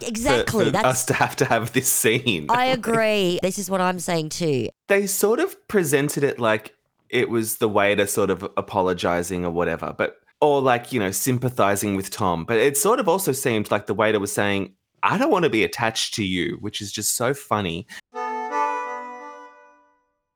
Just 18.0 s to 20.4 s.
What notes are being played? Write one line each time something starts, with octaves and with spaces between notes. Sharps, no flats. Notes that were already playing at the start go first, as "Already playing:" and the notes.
B3 A4
D4 A4 B4
B3
D4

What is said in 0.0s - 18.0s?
Exactly, For, that's- us to have to have this scene. I agree. this is what I'm saying too. they sort of presented it like it was the waiter sort of apologizing or whatever, but or like you know sympathizing with Tom. But it sort of also seemed like the waiter was saying, I don't want to be attached to you, which is just so funny